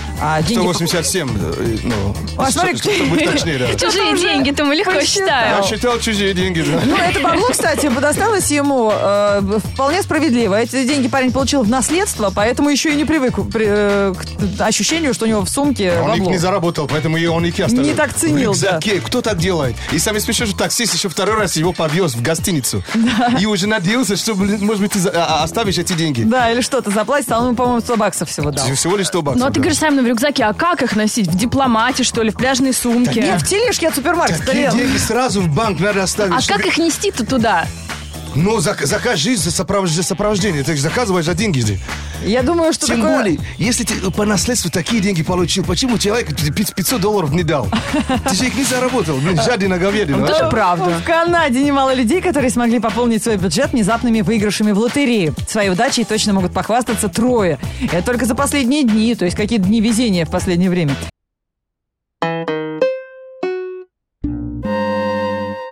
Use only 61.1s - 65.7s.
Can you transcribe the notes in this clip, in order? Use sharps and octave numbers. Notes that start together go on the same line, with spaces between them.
E3
D#3
C5
F#4
B1 A#2 D4
G2 G#3 C5 A#5